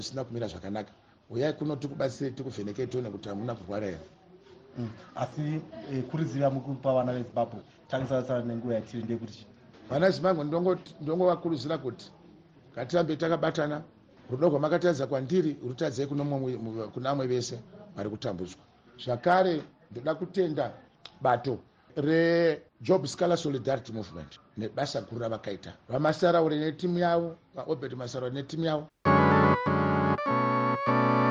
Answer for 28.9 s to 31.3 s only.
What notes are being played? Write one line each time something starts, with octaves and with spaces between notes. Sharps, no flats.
F#2 D3 G#3 C#4 C#5
B4
A4
B4
F#2 D3 G#3 C#4
D5
B2 A3 C#4 C#5
B2 A3 C#4 D5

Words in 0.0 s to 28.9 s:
zvisina kumira zvakanaka. Uyai kuno tikubatsirei tikuvhenekei tione kuti hamuna kurwara here. Asi kuriziva mukupa vana vezimbabwe tangisasara nenguva yatiri ndekuti vana zimbabwe ndongovakurudzira kuti ngatirambe takabatana. Rudo rwamakataridza kwandiri rutadzei kuna amwe vese vari kutambudzwa zvakare ndoda kutenda bato rejob scalar solidarity movement nebasa guru ravakaita. Vamasaraure netimu yavo vaobert masaraure netimu yavo